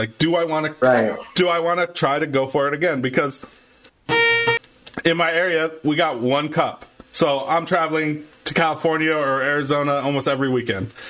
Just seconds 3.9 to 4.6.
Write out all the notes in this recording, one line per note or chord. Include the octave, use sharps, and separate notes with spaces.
A#4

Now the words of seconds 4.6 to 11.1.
in my area, we got one cup. So I'm traveling to California or Arizona almost every weekend,